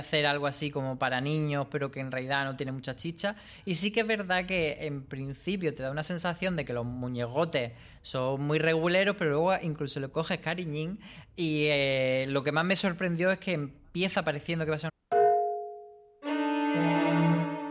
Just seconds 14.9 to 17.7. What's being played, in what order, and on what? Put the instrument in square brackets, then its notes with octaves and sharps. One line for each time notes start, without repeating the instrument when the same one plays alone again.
[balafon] G#4 A#4 F5
[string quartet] D4 D#4 A4
[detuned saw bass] E3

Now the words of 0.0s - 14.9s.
hacer algo así como para niños, pero que en realidad no tiene mucha chicha. Y sí que es verdad que en principio te da una sensación de que los muñegotes son muy reguleros, pero luego incluso le coges cariñín. Y eh, lo que más me sorprendió es que empieza pareciendo que va a ser